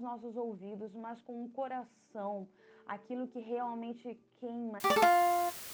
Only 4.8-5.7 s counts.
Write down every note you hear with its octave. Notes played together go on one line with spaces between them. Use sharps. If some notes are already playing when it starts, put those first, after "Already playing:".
G4
D5
A4
F4